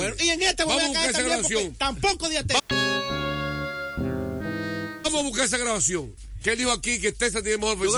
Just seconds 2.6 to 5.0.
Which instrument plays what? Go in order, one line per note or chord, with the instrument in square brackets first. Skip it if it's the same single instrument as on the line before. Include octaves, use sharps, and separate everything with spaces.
[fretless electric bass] C3 G#3 [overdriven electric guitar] C#5 [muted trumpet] G#5
[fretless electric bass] D2 [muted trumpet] F5
[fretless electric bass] E2 G#2 C3
[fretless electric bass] G#2 E3 [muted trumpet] D#4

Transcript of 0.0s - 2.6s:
Bueno, y en este voy Vamos a a buscar caer esa también porque grabación. tampoco di a Texas.